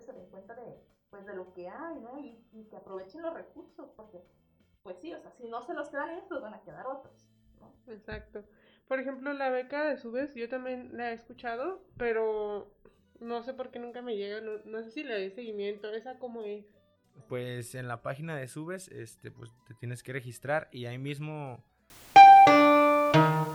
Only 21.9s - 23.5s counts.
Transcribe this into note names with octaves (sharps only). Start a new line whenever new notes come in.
G5
D4
D#3